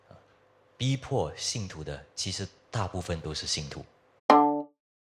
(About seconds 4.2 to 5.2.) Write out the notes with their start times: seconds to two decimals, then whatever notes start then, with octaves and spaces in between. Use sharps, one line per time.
4.30 D3 D4